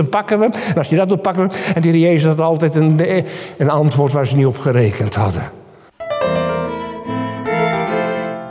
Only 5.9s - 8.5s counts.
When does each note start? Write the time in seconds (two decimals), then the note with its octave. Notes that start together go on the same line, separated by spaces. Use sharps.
6.00 E5
6.10 D5
6.21 E2 E3 G3 A#3 C5
6.35 D5
6.49 A#4
6.62 A3 E4 A4
7.04 A2 F3 C4 E4 A4
7.45 E3 A3 E4 A4 A#4 F5
7.59 A4
7.72 G4
7.86 F3 A3 E4 F4 A4 C5